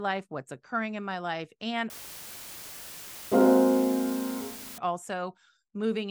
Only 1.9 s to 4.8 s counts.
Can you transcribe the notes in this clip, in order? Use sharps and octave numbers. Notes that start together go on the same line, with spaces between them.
G#3 A#3 C4 F#4 C5 F5